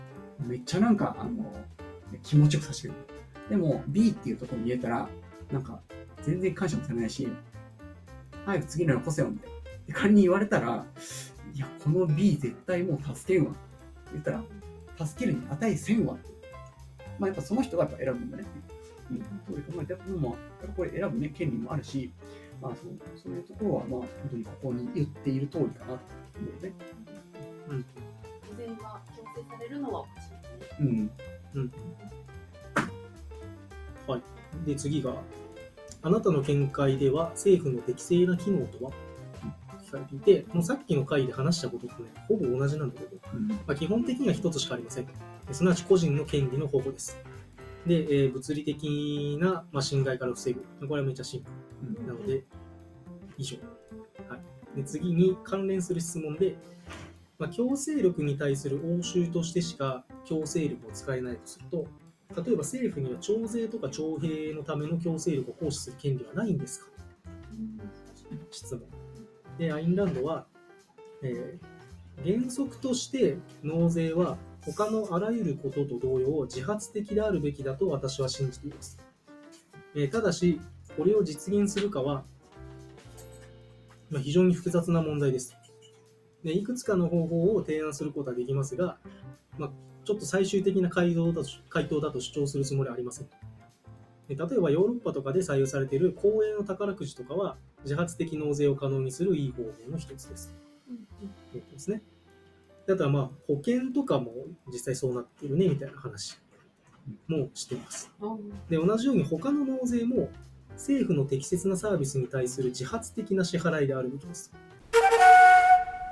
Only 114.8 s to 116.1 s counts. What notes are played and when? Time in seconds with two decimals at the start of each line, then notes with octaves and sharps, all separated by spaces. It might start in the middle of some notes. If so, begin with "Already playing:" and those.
114.94 A#4
115.02 G5
115.10 A#4
115.19 F#5